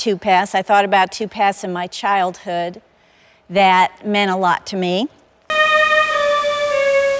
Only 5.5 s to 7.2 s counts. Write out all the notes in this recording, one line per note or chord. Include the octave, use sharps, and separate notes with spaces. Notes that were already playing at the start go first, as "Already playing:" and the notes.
Already playing: D#5
D5
C#5